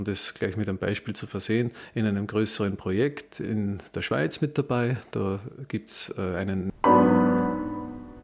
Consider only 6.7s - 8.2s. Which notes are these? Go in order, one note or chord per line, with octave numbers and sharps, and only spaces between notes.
G#2 F#3 B3 D4 B5